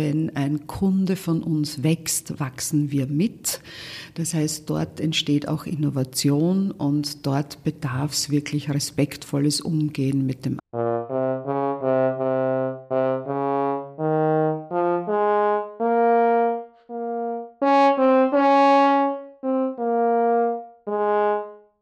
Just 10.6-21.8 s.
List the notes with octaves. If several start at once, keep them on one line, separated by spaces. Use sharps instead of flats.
A#2
C3
C#3
C3
C3
C3
C#3
D#3
F3
G#3
A#3
A#3
C#4
C4
C#4
C4
A#3
G#3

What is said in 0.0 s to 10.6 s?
Wenn ein Kunde von uns wächst, wachsen wir mit. Das heißt, dort entsteht auch Innovation und dort bedarf es wirklich respektvolles Umgehen mit dem